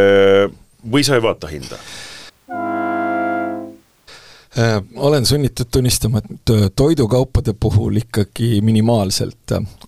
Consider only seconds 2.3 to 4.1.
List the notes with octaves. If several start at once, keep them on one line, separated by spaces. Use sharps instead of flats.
G#2 C4 E4 F5